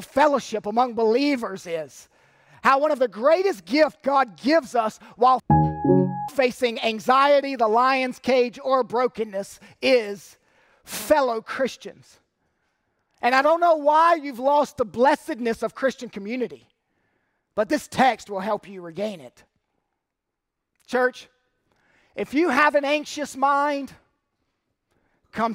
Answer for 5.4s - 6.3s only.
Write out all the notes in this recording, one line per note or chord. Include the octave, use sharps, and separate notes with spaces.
D#2 G#5
C#3 F#3